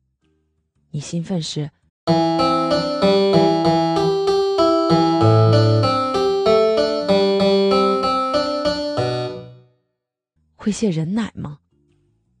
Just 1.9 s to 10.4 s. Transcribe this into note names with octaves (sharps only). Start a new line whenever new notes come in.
E3
C4
D4
G3
E3
E3
G4
G4
E4
E3
A2
D4
C4
G4
A3
D4
G3
G3
C4
C4
D4
D4
B2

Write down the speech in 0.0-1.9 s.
：“你兴奋时